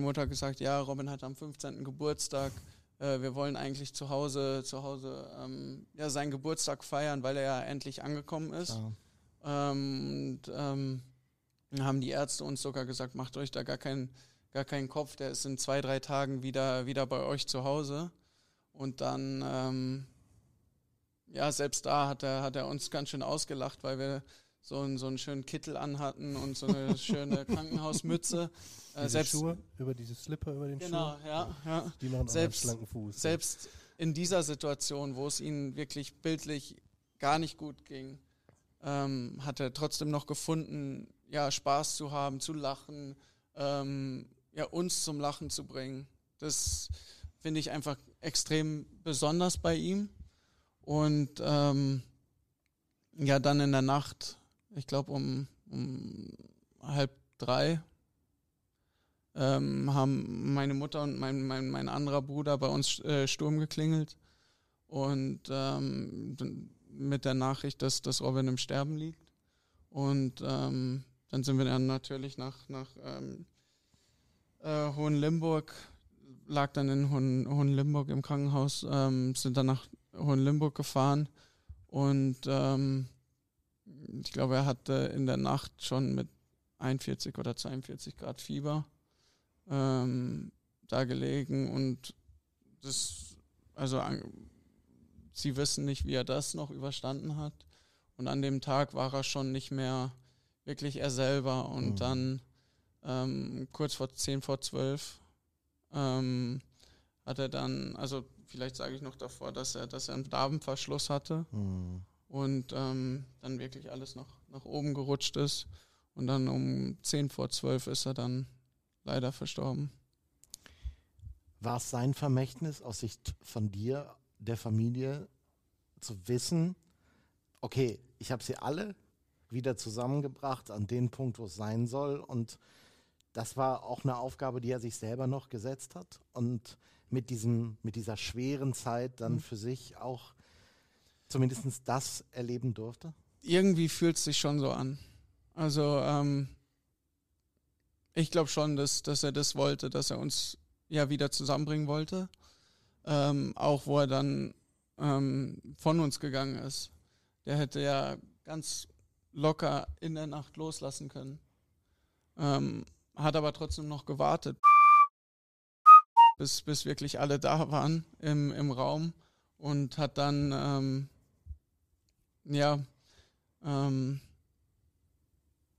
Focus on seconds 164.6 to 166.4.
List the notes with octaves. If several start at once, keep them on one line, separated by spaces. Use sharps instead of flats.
D6
D#6
A#5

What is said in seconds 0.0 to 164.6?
Mutter gesagt, ja, Robin hat am 15. Geburtstag. Äh, wir wollen eigentlich zu Hause, zu Hause ähm, ja, seinen Geburtstag feiern, weil er ja endlich angekommen ist. Ähm, und ähm, dann haben die Ärzte uns sogar gesagt, macht euch da gar keinen gar keinen Kopf, der ist in zwei, drei Tagen wieder, wieder bei euch zu Hause. Und dann, ähm, ja, selbst da hat er, hat er uns ganz schön ausgelacht, weil wir so einen, so einen schönen Kittel anhatten und so eine schöne Krankenhausmütze. Äh, Diese selbst, Schuhe, über diese Slipper über den Genau, Schuh. ja, ja. Die machen auch Selbst- einen schlanken Fuß. Selbst in dieser Situation, wo es ihnen wirklich bildlich gar nicht gut ging, ähm, hat er trotzdem noch gefunden, ja, Spaß zu haben, zu lachen, ähm, ja, uns zum Lachen zu bringen. Das finde ich einfach extrem besonders bei ihm. Und ähm, ja, dann in der Nacht, ich glaube um, um halb drei, ähm, haben meine Mutter und mein, mein, mein anderer Bruder bei uns äh, Sturm geklingelt und ähm, mit der Nachricht, dass, dass Robin im Sterben liegt. Und ähm, dann sind wir dann natürlich nach, nach ähm, äh, Hohenlimburg, lag dann in Hohen, Hohenlimburg im Krankenhaus, ähm, sind dann nach Hohenlimburg gefahren und ähm, ich glaube, er hatte in der Nacht schon mit 41 oder 42 Grad Fieber ähm, da gelegen und das, also sie wissen nicht, wie er das noch überstanden hat. Und an dem Tag war er schon nicht mehr wirklich er selber. Und Mhm. dann ähm, kurz vor 10 vor 12 ähm, hat er dann, also vielleicht sage ich noch davor, dass er, dass er einen Darmverschluss hatte Hm. Und ähm, dann wirklich alles nach, nach oben gerutscht ist. Und dann um 10 vor 12 ist er dann leider verstorben. War es sein Vermächtnis aus Sicht von dir, der Familie, zu wissen, okay, ich habe sie alle wieder zusammengebracht an den Punkt, wo es sein soll und das war auch eine Aufgabe, die er sich selber noch gesetzt hat und mit diesem, mit dieser schweren Zeit dann für sich auch zumindest das erleben durfte? Irgendwie fühlt es sich schon so an. Also ähm, ich glaube schon, dass, dass er das wollte, dass er uns ja wieder zusammenbringen wollte. Ähm, auch wo er dann ähm, von uns gegangen ist. Der hätte ja ganz locker in der Nacht loslassen können. Ähm, hat aber trotzdem noch gewartet,